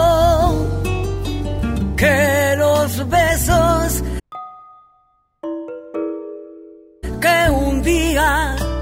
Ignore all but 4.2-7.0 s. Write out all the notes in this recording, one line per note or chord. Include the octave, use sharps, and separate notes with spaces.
F#5 D#6
E4 D5 C6
B4
E4 G#4 A#4 B4 D5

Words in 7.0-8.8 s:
que un día